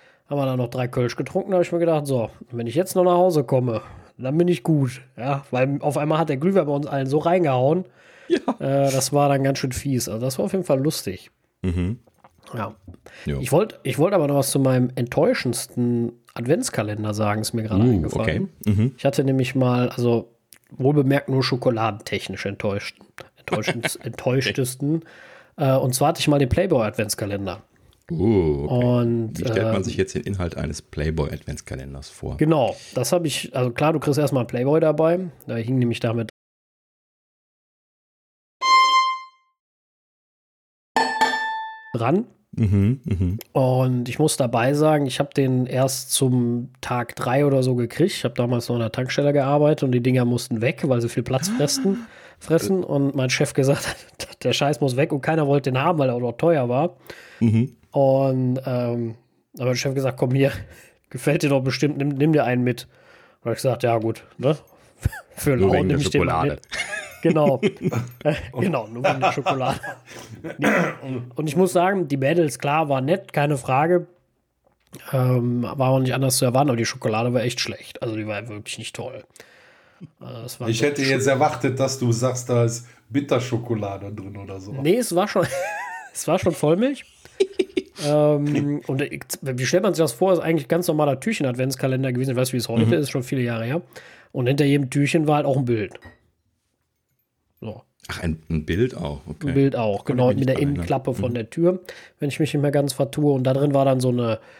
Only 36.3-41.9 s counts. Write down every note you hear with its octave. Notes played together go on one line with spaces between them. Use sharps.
C6
A5
A5